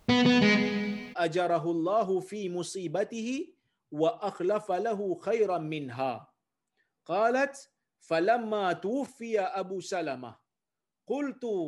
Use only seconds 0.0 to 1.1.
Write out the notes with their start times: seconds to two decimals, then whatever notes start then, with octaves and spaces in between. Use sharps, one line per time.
0.09 B3
0.26 B3
0.42 G#3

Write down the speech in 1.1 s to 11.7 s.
ajarahu Allah fi musibatihi wa akhlafa lahu khairan minha qalat falamma tuwfiya Abu Salamah. Qultu